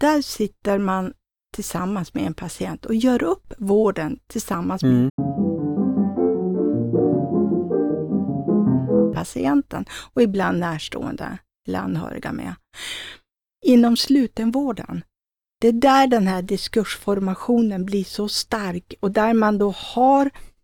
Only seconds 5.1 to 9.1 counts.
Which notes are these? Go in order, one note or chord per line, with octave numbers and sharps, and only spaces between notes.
C#3
E3 G3
D3
G3 C4
G3
C4 F4 A4
F#3
A3 D4 F4
A#2
F3 A#3 D4 F#4
C#3
F3 G#3 C#4 F4
F3
A#3 D4 G4
D#3
G3 C4
C#3
F3 G#3
C3
E3 G#3 B3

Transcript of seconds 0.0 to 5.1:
Där sitter man tillsammans med en patient och gör upp vården tillsammans med Mm.